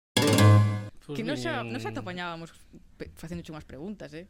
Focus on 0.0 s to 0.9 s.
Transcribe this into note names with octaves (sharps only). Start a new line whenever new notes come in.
B2
D3
A2
F2
G#2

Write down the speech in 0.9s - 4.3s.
Pues que non xa, non xa te apañábamos facéndoche unhas preguntas, eh?